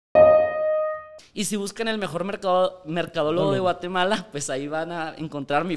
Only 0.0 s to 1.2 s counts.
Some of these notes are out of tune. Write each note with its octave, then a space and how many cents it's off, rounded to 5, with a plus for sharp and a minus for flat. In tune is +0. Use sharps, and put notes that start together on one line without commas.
D#5 -10